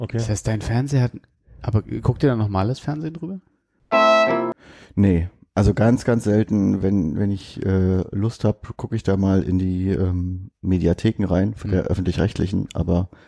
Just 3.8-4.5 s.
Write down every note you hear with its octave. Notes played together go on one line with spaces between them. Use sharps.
A3 C4 E4 E5
C3 F3 A#3 E4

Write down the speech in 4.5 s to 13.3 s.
Nee, also ganz, ganz selten, wenn, wenn ich äh, Lust habe, gucke ich da mal in die ähm, Mediatheken rein von der Mhm. öffentlich-rechtlichen, aber